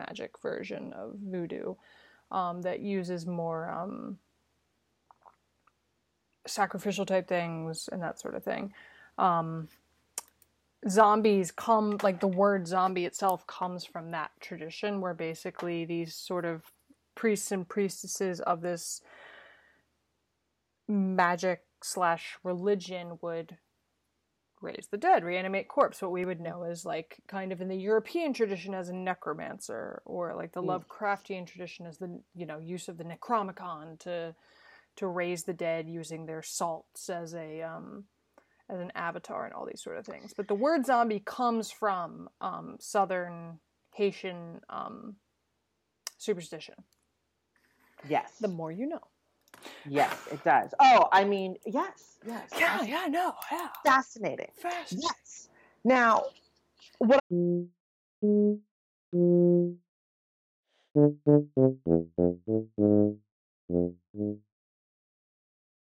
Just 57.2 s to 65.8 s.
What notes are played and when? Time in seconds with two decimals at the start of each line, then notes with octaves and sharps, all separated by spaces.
57.31 F3
58.22 G#3
59.14 F3
60.96 D3
61.27 D3
61.57 C3
61.87 E2
62.18 F2
62.48 A2
62.78 G#2
63.70 F2
64.15 G#2